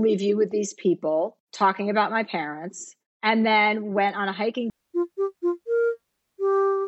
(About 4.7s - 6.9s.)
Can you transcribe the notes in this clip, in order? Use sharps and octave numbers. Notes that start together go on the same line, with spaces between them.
F4
G4
F4
A#4
G4